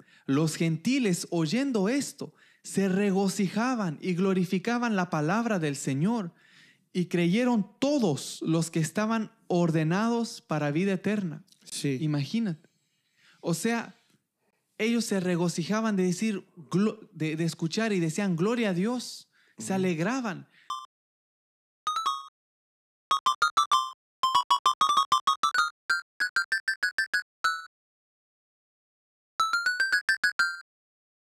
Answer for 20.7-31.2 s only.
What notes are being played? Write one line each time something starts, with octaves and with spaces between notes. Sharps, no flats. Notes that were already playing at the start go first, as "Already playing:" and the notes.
Already playing: C6 D6
D#6
E6
C#6 D#6
C#6 D#6
C6 D6
D#6 F6
D6 E6
C6 D6
C6
B5 C#6
B5 C#6
C6 D6
C#6 D#6
D6
C#6 D#6
C6 D6
C#6 D#6
D6 E6
F#6
D#6 F6
F6 G6
F#6 G#6
F6 G6
G6 A6
G6 A6
F#6 G#6
G6 A6
F#6 G#6
E6 F#6
E6
F6
F#6
G6
F#6 G#6
G6 A6
F#6 G#6
F6 G6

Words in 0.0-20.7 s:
Los gentiles, oyendo esto, se regocijaban y glorificaban la palabra del Señor, y creyeron todos los que estaban ordenados para vida eterna. Sí. Imagínate. O sea, ellos se regocijaban de decir, de, de escuchar y decían gloria a Dios, se alegraban